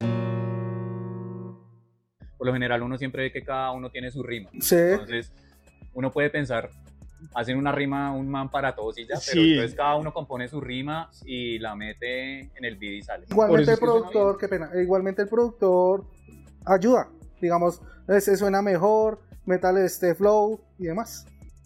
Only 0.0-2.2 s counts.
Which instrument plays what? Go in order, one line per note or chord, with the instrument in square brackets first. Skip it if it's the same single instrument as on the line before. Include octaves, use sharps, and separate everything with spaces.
[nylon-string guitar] A#2 F#3